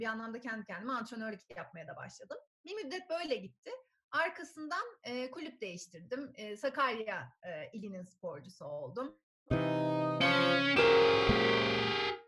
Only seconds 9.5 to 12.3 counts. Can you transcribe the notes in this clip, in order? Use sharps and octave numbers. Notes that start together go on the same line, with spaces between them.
C3 E3 D#4
F3 C#4
F#2 F3 G4 G#4 A#4 E7
A#2 G#3 A#3